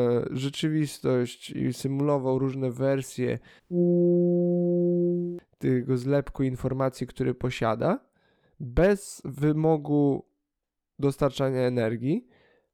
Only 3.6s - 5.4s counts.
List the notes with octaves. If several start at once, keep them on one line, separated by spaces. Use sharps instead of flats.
F3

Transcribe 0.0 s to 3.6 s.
rzeczywistość i symulował różne wersje